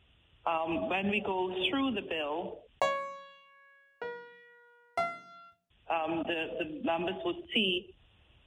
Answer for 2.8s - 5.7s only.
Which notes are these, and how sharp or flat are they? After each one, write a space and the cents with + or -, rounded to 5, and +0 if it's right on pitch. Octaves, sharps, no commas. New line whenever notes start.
C#5 +0
A#4 +45
F5 -35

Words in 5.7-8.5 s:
um, the, the members would see